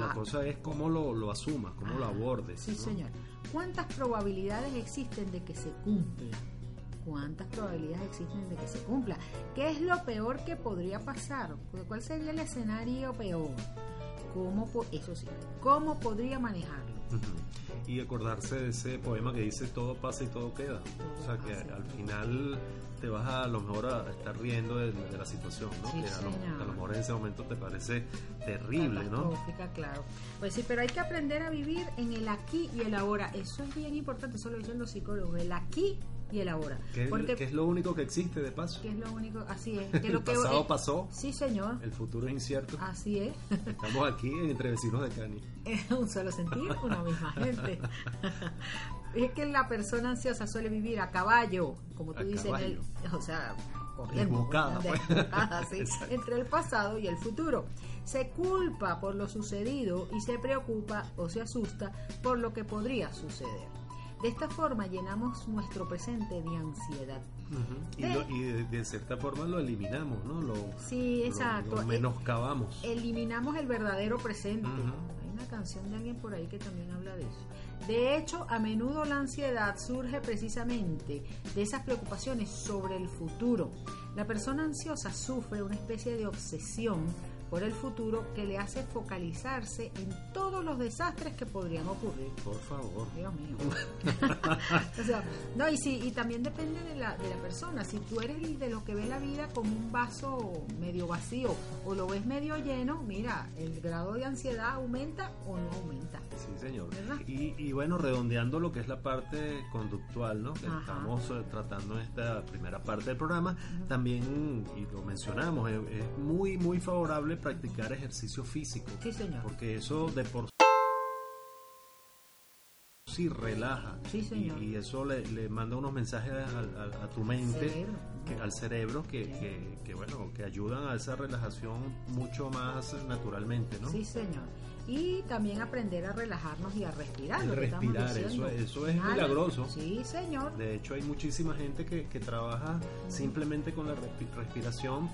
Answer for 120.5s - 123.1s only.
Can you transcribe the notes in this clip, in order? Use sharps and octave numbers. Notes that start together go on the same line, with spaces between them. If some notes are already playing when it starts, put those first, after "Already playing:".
A4 C5